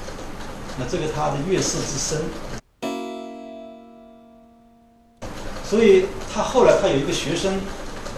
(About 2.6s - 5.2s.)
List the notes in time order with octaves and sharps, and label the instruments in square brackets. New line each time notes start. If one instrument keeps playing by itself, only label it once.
[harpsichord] A#3 E4 [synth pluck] C#4 F#4 [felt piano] E5